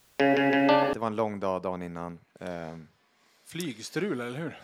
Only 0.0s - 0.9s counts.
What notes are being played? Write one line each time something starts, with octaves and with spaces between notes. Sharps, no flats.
C#3
C#3
C#3
D4